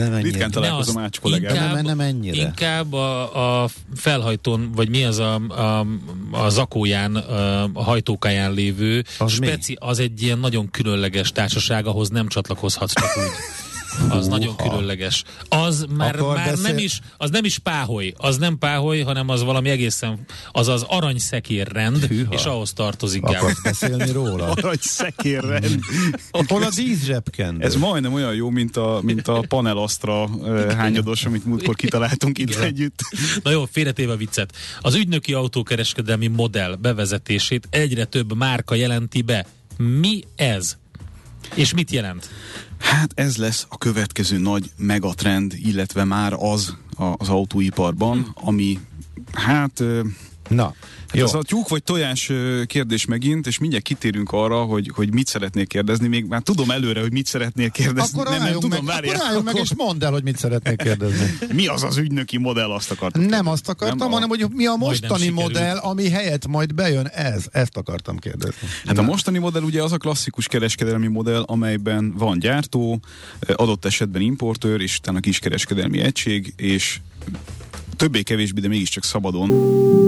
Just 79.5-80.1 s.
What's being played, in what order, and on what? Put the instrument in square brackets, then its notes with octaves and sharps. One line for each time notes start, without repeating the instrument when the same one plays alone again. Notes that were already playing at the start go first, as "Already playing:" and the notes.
Already playing: [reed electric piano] C3 G3 A#3 C#4 [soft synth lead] G4
[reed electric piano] A#2 F3 G#3